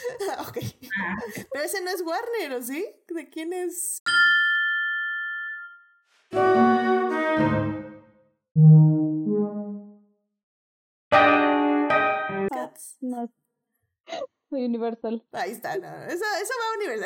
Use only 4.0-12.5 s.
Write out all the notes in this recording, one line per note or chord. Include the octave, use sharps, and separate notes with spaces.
F6 A6 G7
E4 F#4 D5
A#3 B3
D#4
D2 G#2 C5
D#3
G#3
D4 F#4 G#4 D5 D#5 G5
D#5 G5
G3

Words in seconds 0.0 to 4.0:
ok. Pero ese no es Warner, ¿o sí? ¿De quién es?